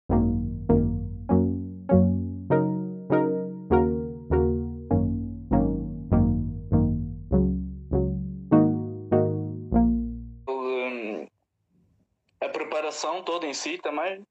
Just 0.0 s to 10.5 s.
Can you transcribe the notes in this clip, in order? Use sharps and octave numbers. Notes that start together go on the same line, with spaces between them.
G#1 F#2 D#3 A#3
G#1 F#2 D#3 A#3
F#2 F#3 A#3 C#4
F#2 F#3 A#3 C#4
C#3 F#3 D#4 A#4
C#3 F#3 D#4 A#4
D#2 C#3 A#3 F#4 A#4
D#2 C#3 A#3 F#4 A#4
G#1 F#2 D#3 A#3 C#4
G#1 F#2 D#3 A#3 C#4
G#1 F#2 D#3 A#3
G#1 F#2 D#3 A#3
C#2 C#3 F#3
C#2 C#3 F#3
G#2 D#3 A#3 D#4 F#4
G#2 D#3 A#3 D#4 F#4
A#1 A#2 A#3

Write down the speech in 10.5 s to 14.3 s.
Hum, a preparação toda em si também.